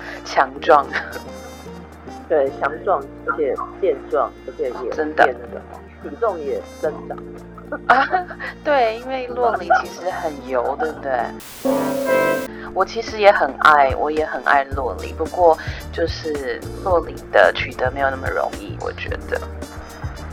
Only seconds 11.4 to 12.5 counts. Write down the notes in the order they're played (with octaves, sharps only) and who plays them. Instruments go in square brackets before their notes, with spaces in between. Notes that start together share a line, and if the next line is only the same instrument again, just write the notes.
[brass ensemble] D2 G2 [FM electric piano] C4 C#5
[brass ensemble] G1 E4 C5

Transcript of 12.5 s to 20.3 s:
我其实也很爱，我也很爱洛梨，不过就是洛梨的取得没有那么容易，我觉得。